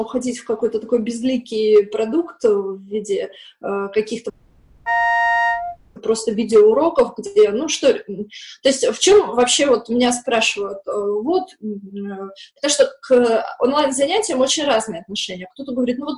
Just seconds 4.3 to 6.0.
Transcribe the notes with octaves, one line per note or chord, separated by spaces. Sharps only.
F5 A#5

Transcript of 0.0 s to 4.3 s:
уходить в какой-то такой безликий продукт в виде э, каких-то